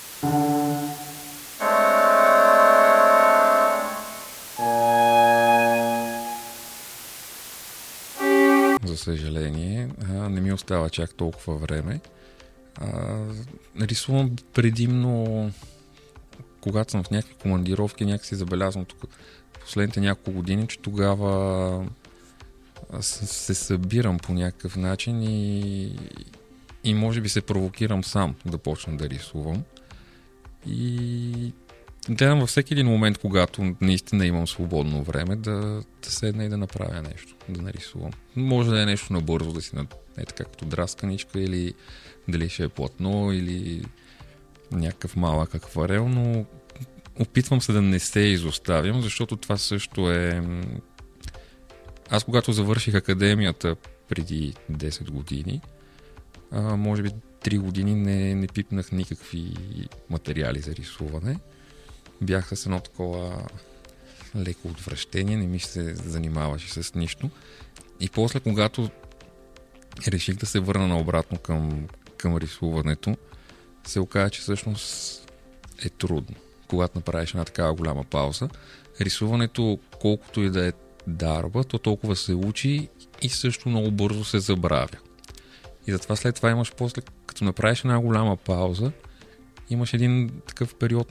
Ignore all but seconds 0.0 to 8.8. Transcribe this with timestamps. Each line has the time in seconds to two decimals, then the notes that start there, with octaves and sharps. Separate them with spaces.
0.23 D3
1.60 G#3 A3 C4 D4 C#5
4.58 A#2 G#5
8.18 C#4 G4